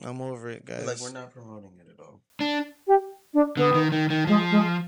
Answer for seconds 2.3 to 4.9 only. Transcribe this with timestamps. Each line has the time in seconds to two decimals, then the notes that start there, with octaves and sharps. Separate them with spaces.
2.41 D4
2.87 G4
3.34 D4
3.57 D3 B3
3.74 D#3
3.92 D#3
4.10 D#3
4.27 F3 G#3
4.51 G#3